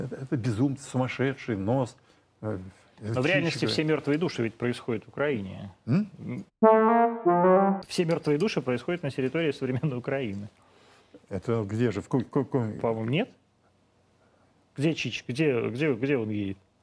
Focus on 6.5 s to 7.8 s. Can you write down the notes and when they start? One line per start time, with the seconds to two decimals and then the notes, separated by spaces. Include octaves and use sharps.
6.62 A3
6.88 A#3
7.25 F3
7.44 F#3
7.57 G3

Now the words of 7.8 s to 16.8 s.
Все мертвые души происходят на территории современной Украины. Это где же? В По-моему, нет? Где Чич? Где, где, где он едет?